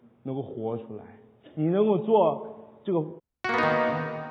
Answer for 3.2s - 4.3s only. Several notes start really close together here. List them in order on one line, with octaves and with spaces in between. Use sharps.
F#4 A#3 B3 D#4 D#3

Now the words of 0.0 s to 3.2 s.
能够活出来，你能够做这个